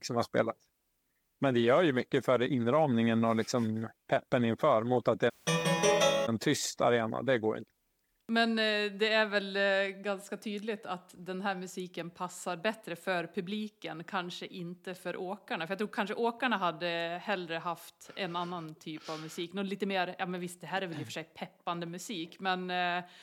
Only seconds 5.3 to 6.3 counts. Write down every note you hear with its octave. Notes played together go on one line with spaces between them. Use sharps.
E3 D5
E3 C#5
G#3 D5
C#4 E5